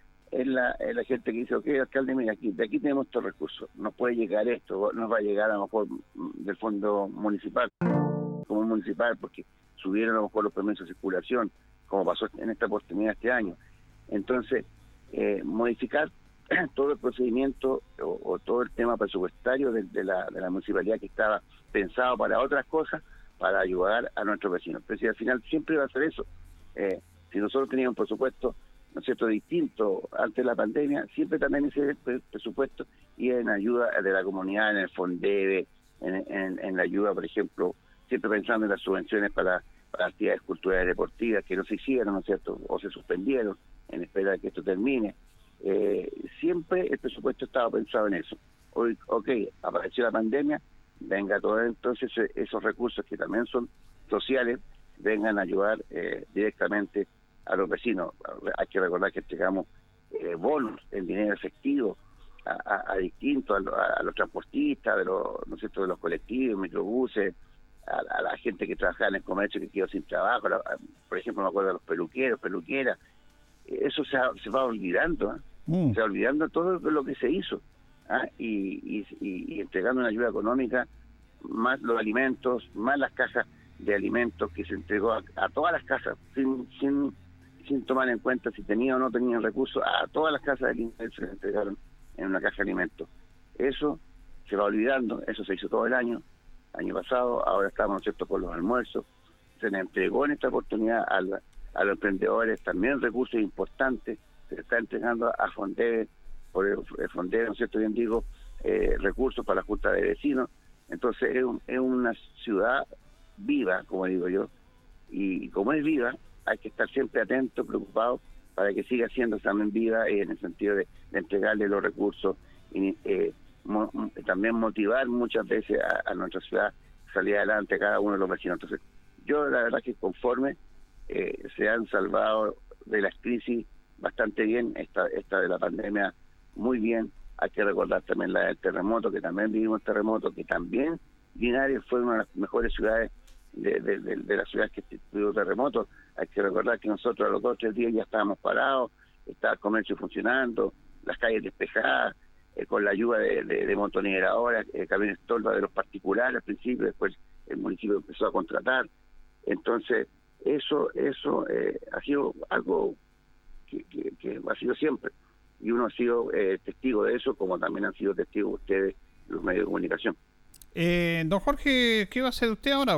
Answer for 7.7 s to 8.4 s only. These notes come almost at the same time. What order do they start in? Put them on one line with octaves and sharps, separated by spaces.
F3 A#3 D4 D3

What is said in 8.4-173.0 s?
como municipal, porque subieron a lo mejor los permisos de circulación, como pasó en esta oportunidad este año. Entonces, eh, modificar todo el procedimiento o, todo el tema presupuestario de la, de la municipalidad que estaba pensado para otras cosas, para ayudar a nuestros vecinos. Pero si al final siempre va a ser eso. Eh, si nosotros teníamos un presupuesto, ¿no es cierto?, distinto antes de la pandemia, siempre también ese pre- presupuesto iba en ayuda de la comunidad, en el FONDEVE, en, la ayuda, por ejemplo, siempre pensando en las subvenciones para, actividades culturales y deportivas que no se hicieron, ¿no es cierto?, o se suspendieron en espera de que esto termine. Eh, siempre el presupuesto estaba pensado en eso. Hoy, ok, apareció la pandemia, venga todo entonces eh, esos recursos que también son sociales, vengan a ayudar eh, directamente a los vecinos. Hay que recordar que entregamos eh, bonos en dinero efectivo a, a- a distintos, a, lo- a los transportistas, de los, ¿no cierto? de los colectivos, microbuses, a, la gente que trabajaba en el comercio que quedó sin trabajo, por ejemplo, me acuerdo de los peluqueros, peluqueras. Eso se, ha- se va olvidando, ¿ah? Mm. se va olvidando todo lo que se hizo ¿ah? y, y, entregando una ayuda económica, más los alimentos, más las cajas de alimentos que se entregó a, a todas las casas, sin, sin, sin tomar en cuenta si tenían o no tenían recursos, a todas las casas de alimentos se les entregaron en una caja de alimentos. Eso se va olvidando, eso se hizo todo el año, año pasado, ahora estamos ¿no es cierto? con los almuerzos, se le entregó en esta oportunidad a, la- a los emprendedores también recursos importantes, se le está entregando a Fondeve, por Fondeve, ¿no es cierto? Bien digo, eh, recursos para la Junta de Vecinos, entonces es, un- es una ciudad viva, como digo yo, y como es viva, hay que estar siempre atento, preocupado, para que siga siendo también viva eh, en el sentido de, de entregarle los recursos y eh, mo- también motivar muchas veces a, a nuestra ciudad a salir adelante cada uno de los vecinos. Entonces, yo la verdad que conforme eh, se han salvado de las crisis bastante bien, esta, esta de la pandemia muy bien, hay que recordar también la del terremoto, que también vivimos terremoto, que también Linares fue una de las mejores ciudades de, de, de- las ciudades que tuvieron terremotos. Hay que recordar que nosotros a los dos o tres días ya estábamos parados, estaba el comercio funcionando, las calles despejadas, eh, con la ayuda de, de, de montoneradores, eh, de los particulares al principio, después el municipio empezó a contratar. Entonces, eso eso eh, ha sido algo que, que- que ha sido siempre. Y uno ha sido eh, testigo de eso, como también han sido testigos ustedes, los medios de comunicación. Eh, don Jorge, ¿qué va a hacer usted ahora?